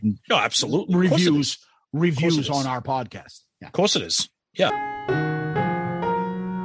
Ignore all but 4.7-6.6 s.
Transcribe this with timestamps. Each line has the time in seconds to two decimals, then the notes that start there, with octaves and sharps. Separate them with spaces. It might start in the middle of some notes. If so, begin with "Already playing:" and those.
Already playing: G#4
5.08 D#3 F#4
5.55 F3 G#4
6.02 F#3 A#4